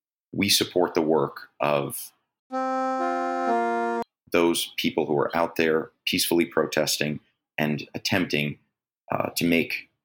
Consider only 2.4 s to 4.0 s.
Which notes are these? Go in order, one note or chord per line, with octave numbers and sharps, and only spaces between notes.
C4
F4
A#3